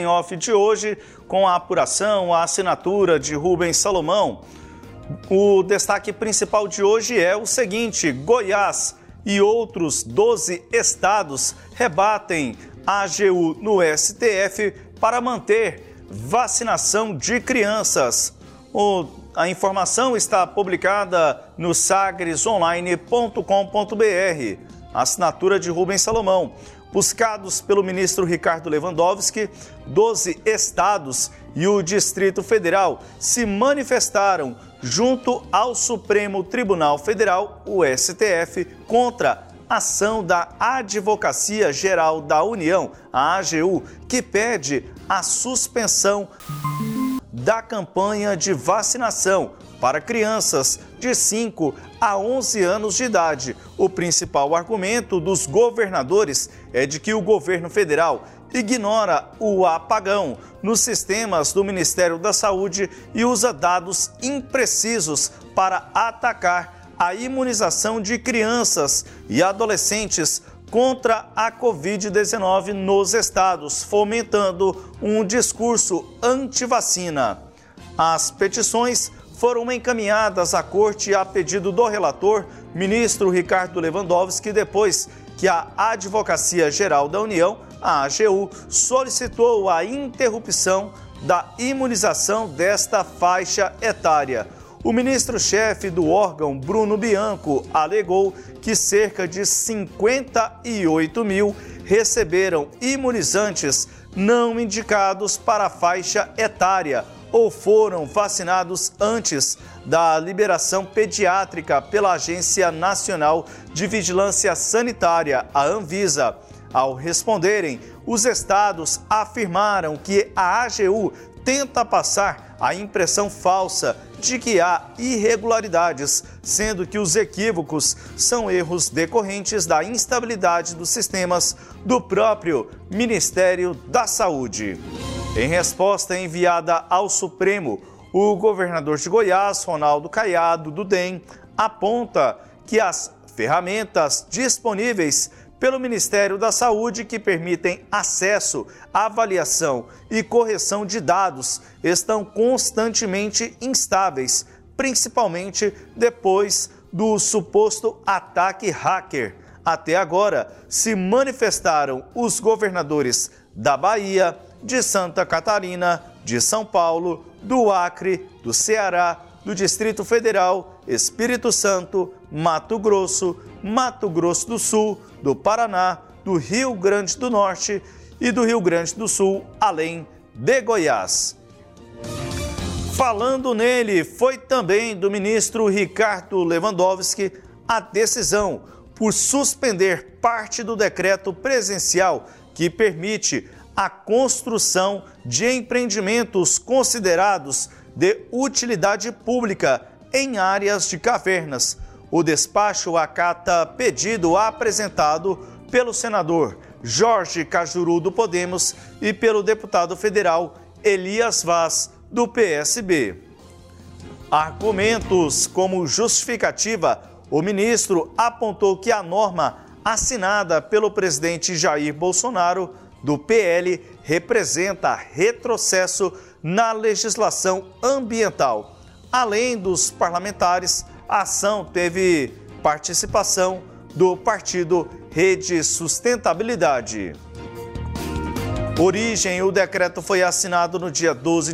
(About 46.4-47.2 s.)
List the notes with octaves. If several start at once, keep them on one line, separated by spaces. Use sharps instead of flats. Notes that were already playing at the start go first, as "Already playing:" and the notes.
Already playing: D#6
D3
D3 C6
A3
C4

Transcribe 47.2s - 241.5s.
da campanha de vacinação para crianças de 5 a 11 anos de idade. O principal argumento dos governadores é de que o governo federal ignora o apagão nos sistemas do Ministério da Saúde e usa dados imprecisos para atacar a imunização de crianças e adolescentes contra a Covid-19 nos estados, fomentando um discurso anti-vacina. As petições foram encaminhadas à corte a pedido do relator, ministro Ricardo Lewandowski, depois que a Advocacia Geral da União, a AGU, solicitou a interrupção da imunização desta faixa etária. O ministro-chefe do órgão, Bruno Bianco, alegou que cerca de 58 mil receberam imunizantes não indicados para a faixa etária ou foram vacinados antes da liberação pediátrica pela Agência Nacional de Vigilância Sanitária, a Anvisa. Ao responderem, os estados afirmaram que a AGU tenta passar a impressão falsa de que há irregularidades, sendo que os equívocos são erros decorrentes da instabilidade dos sistemas do próprio Ministério da Saúde. Em resposta enviada ao Supremo, o governador de Goiás, Ronaldo Caiado, do DEM, aponta que as ferramentas disponíveis pelo Ministério da Saúde que permitem acesso, avaliação e correção de dados estão constantemente instáveis, principalmente depois do suposto ataque hacker. Até agora, se manifestaram os governadores da Bahia, de Santa Catarina, de São Paulo, do Acre, do Ceará, do Distrito Federal, Espírito Santo, Mato Grosso, Mato Grosso do Sul, do Paraná, do Rio Grande do Norte e do Rio Grande do Sul, além de Goiás. Falando nele, foi também do ministro Ricardo Lewandowski a decisão por suspender parte do decreto presencial que permite a construção de empreendimentos considerados de utilidade pública em áreas de cavernas. O despacho acata pedido apresentado pelo senador Jorge Cajuru do Podemos e pelo deputado federal Elias Vaz do PSB. Argumentos como justificativa, o ministro apontou que a norma assinada pelo presidente Jair Bolsonaro do PL representa retrocesso na legislação ambiental. Além dos parlamentares, a ação teve participação do partido Rede Sustentabilidade. Origem: o decreto foi assinado no dia 12